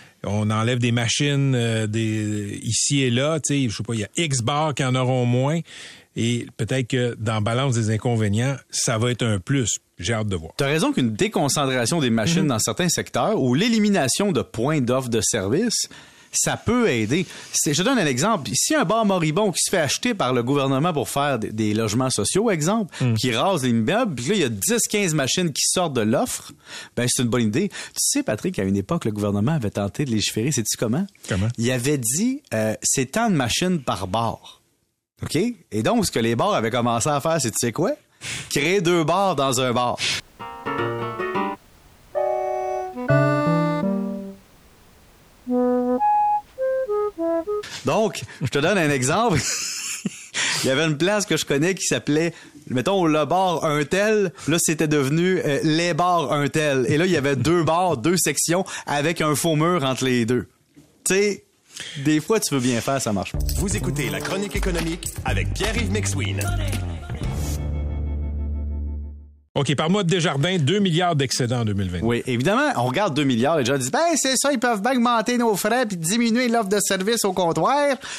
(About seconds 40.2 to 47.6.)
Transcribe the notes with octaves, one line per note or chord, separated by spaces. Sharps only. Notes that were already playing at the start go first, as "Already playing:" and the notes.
A#3 C4
C#3 A#3 C#4 A4
A#2 A#4 D5 F#5
A3 A4 F#5
F#4 A4 D#5 F5
G3 G#3 D4 D#4
F#4 D5 D#5 G#5
B3
C#3 D4 E5 F#6
E3
G3 A#3
B3
G#5
C5
G#4
E4
G#4